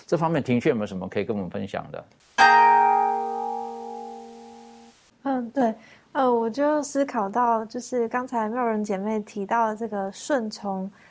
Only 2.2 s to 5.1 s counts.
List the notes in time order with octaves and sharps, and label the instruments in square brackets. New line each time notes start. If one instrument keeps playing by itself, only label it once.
[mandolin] A#3 G#4 G5 A#5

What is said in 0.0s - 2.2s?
这方面，庭轩有没有什么可以跟我们分享的？